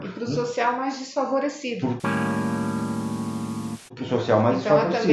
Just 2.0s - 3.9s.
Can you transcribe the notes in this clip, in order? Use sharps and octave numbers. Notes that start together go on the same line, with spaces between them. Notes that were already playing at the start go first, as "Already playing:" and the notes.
D#2 A2 G3 A#3 C#4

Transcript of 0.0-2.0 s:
E para o social mais desfavorecido.